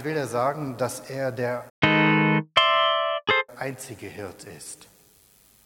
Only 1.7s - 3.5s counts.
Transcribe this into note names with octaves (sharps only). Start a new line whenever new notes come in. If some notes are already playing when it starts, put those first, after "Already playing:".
D#3 G#3 D#4 A4 B4
D5 E5 C6
G#4 A4 C5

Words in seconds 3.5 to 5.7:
einzige Hirt ist.